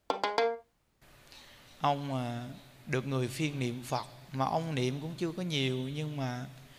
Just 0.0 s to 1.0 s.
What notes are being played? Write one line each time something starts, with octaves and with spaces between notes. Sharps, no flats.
G3
G#3
A#3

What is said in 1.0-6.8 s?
ông mà được người phiên niệm phật mà ông niệm cũng chưa có nhiều, nhưng mà